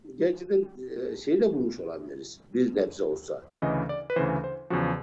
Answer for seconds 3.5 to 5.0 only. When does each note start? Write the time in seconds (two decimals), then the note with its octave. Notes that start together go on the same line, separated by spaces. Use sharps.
3.62 D2 C#3 E3 D#5
3.89 D5
4.10 B4
4.16 D2 C#3 E3 C5
4.44 C5
4.70 E2 C#3 F3 F#4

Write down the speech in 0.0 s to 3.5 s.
gerçekten şeyi de bulmuş olabiliriz. Bir nebze olsa.